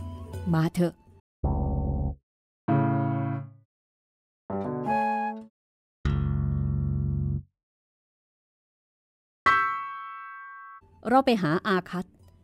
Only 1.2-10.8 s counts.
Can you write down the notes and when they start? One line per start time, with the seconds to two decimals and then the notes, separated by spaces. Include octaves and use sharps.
1.44 F1 C#2
2.68 A2 C#3
4.50 G2 G3
4.64 B2 D3
4.86 A3 C#5 G#5
6.05 F#1 C#2
9.46 C#6 E6 G6 B6